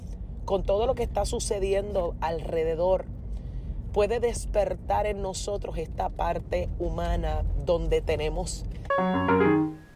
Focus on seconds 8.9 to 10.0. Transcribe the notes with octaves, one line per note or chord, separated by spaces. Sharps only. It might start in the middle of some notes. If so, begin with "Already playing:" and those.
Already playing: C#5
F#3
F#2
F#2 A#4
D#3 G#4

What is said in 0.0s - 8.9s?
con todo lo que está sucediendo alrededor, puede despertar en nosotros esta parte humana donde tenemos